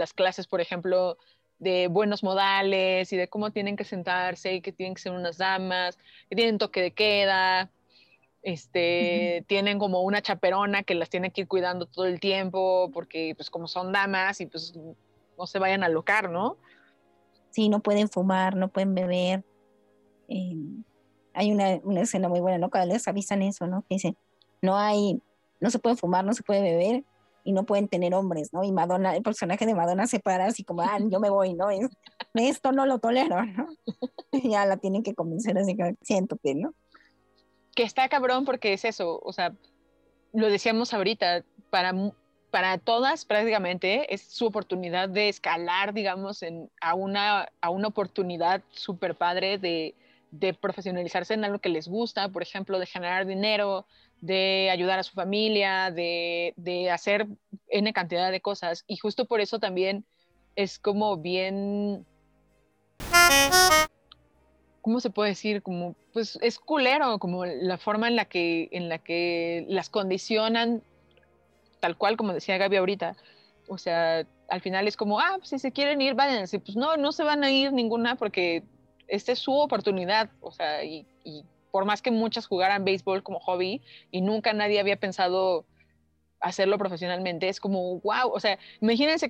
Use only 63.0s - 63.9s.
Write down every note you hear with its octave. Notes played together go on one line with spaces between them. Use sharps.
F4
C#4
F#4
D#4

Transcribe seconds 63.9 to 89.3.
¿cómo se puede decir? Como, pues es culero, como la forma en la que, en la que las condicionan, tal cual como decía Gaby ahorita. O sea, al final es como, ah, pues si se quieren ir, váyanse. Pues no, no se van a ir ninguna porque esta es su oportunidad. O sea, y, y por más que muchas jugaran béisbol como hobby y nunca nadie había pensado hacerlo profesionalmente, es como, wow, o sea, imagínense